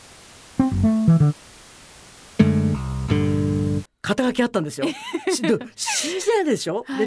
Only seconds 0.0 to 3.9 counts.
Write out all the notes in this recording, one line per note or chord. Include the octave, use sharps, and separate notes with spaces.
C4
F#1
A3
E3
D3
F#2 D3 G#3 A3
C2
A#1 G2 D3